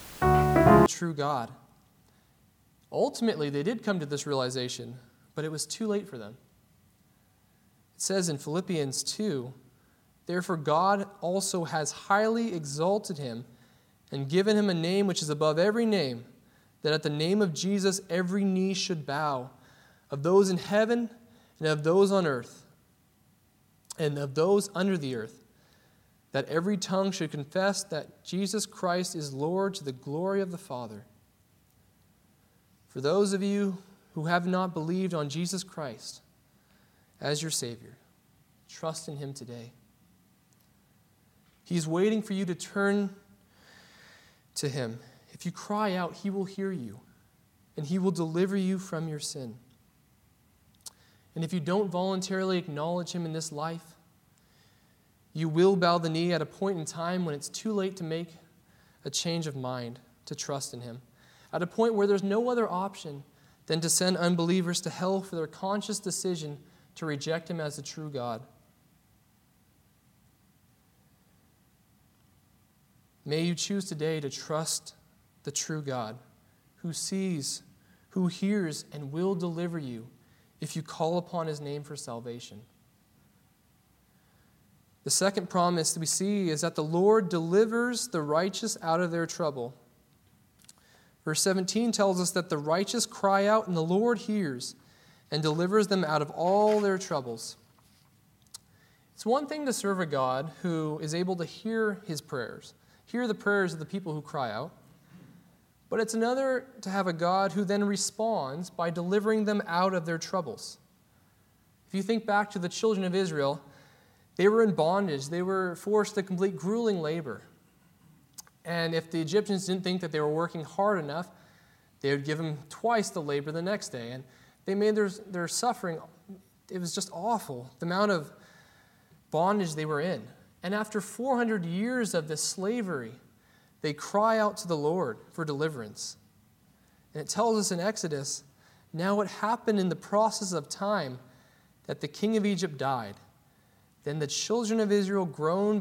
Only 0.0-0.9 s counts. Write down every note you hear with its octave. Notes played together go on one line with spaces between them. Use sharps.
D2 F#4
E4
C#3 F3 G#3 F4